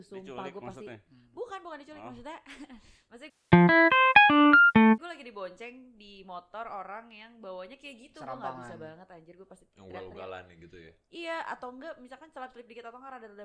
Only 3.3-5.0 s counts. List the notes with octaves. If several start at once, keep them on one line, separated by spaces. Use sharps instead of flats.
F3
E4
C5
G#5
D4
F6
A3